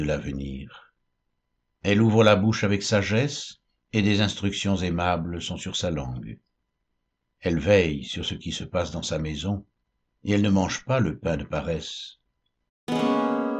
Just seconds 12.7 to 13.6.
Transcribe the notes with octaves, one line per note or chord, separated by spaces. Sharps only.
G#3 A#3 B3 C#4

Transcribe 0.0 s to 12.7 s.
l'avenir. Elle ouvre la bouche avec sagesse, et des instructions aimables sont sur sa langue. Elle veille sur ce qui se passe dans sa maison, et elle ne mange pas le pain de paresse.